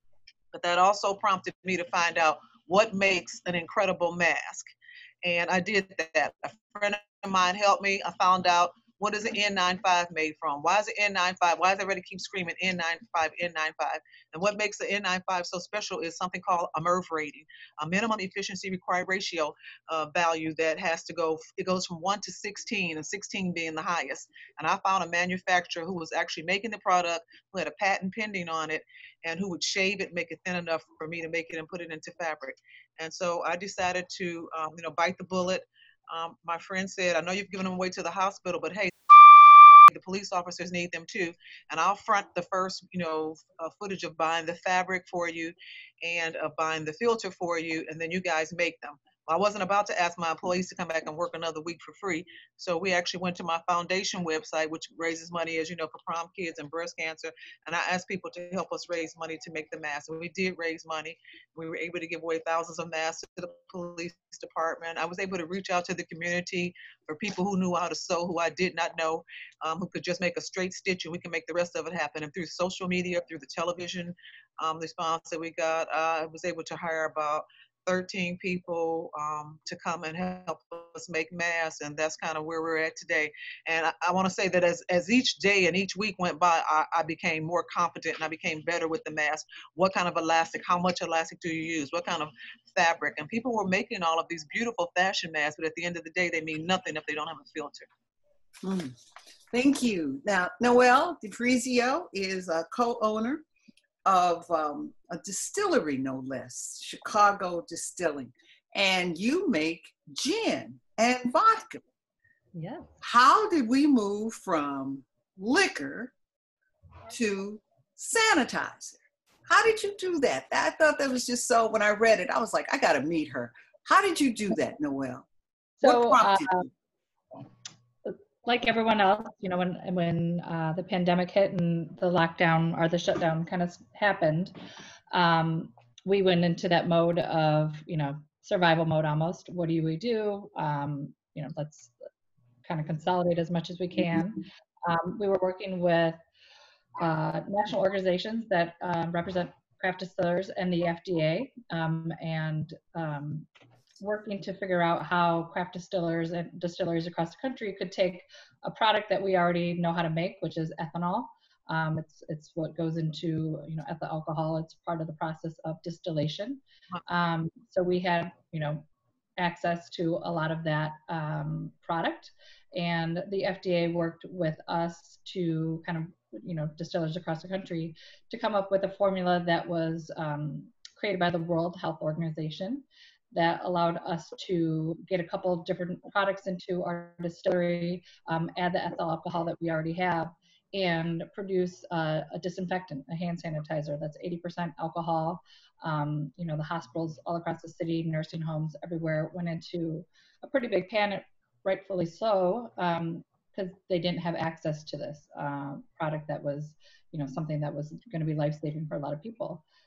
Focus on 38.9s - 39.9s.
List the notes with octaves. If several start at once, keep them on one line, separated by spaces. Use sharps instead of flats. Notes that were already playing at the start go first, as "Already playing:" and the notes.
D6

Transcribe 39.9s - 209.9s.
the police officers need them too. And I'll front the first, you know, uh, footage of buying the fabric for you and uh, buying the filter for you, and then you guys make them. I wasn't about to ask my employees to come back and work another week for free. So we actually went to my foundation website, which raises money, as you know, for prom kids and breast cancer. And I asked people to help us raise money to make the masks. And we did raise money. We were able to give away thousands of masks to the police department. I was able to reach out to the community for people who knew how to sew, who I did not know, um, who could just make a straight stitch and we can make the rest of it happen. And through social media, through the television um, response that we got, I was able to hire about 13 people um, to come and help us make masks, and that's kind of where we're at today. And I, I want to say that as, as each day and each week went by, I, I became more confident and I became better with the mask. What kind of elastic? How much elastic do you use? What kind of fabric? And people were making all of these beautiful fashion masks, but at the end of the day, they mean nothing if they don't have a filter. Mm. Thank you. Now, Noelle DiFrizio is a co-owner of um, a distillery, no less, Chicago Distilling. And you make gin and vodka. Yeah. How did we move from liquor to sanitizer? How did you do that? I thought that was just so, when I read it, I was like, I got to meet her. How did you do that, Noelle? So, what prompted uh, like everyone else, you know, when when uh, the pandemic hit and the lockdown or the shutdown kind of happened, um, we went into that mode of you know survival mode almost. What do we do? Um, you know, let's kind of consolidate as much as we can. Um, we were working with uh, national organizations that um, represent craft distillers and the FDA, um, and um, working to figure out how craft distillers and distilleries across the country could take a product that we already know how to make, which is ethanol. Um, it's it's what goes into you know ethyl alcohol. It's part of the process of distillation. Um, so we had you know access to a lot of that um, product, and the FDA worked with us to kind of you know distillers across the country to come up with a formula that was um, created by the World Health Organization that allowed us to get a couple different products into our distillery, um, add the ethyl alcohol that we already have, and produce uh, a disinfectant, a hand sanitizer that's 80% alcohol. Um, you know, the hospitals all across the city, nursing homes everywhere went into a pretty big panic, rightfully so, because um, they didn't have access to this uh, product that was, you know, something that was going to be life saving for a lot of people.